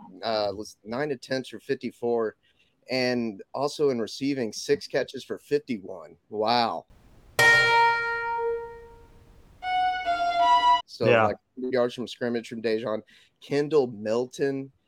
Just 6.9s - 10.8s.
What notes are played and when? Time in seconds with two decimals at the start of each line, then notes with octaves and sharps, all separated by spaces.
7.39 A#4
9.64 F#5
10.05 F5
10.42 B5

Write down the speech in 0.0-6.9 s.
uh, was nine attempts for fifty-four, and also in receiving six catches for fifty-one. Wow.